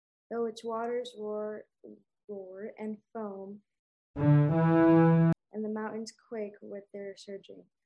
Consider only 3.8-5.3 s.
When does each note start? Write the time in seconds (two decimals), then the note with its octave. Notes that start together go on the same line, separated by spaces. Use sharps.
4.18 D3
4.53 E3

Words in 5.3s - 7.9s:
and the mountains quake with their surging.